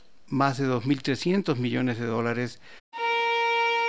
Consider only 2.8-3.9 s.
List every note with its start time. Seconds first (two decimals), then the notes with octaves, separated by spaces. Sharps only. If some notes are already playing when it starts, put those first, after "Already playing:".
2.96 A#4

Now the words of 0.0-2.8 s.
más de 2.300 millones de dólares